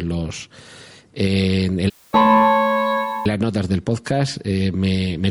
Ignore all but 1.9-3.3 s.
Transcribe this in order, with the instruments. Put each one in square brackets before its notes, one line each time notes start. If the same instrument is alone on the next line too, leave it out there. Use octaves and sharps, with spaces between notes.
[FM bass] A3 [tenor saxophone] C#5 [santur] A5 B5 C6